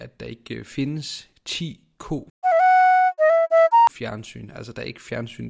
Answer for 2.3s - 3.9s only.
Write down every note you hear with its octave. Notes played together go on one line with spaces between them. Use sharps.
F#5
E5
F#5
D#5
E5
E5
A#5